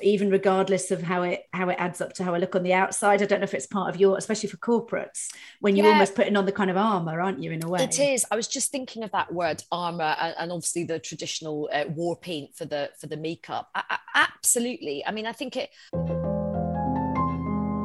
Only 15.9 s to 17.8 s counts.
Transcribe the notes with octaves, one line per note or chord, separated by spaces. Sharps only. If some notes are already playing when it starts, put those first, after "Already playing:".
E2 C5
C5
G#3 D5
E2 F5
G#5
C3
A5
E2 C6
G#3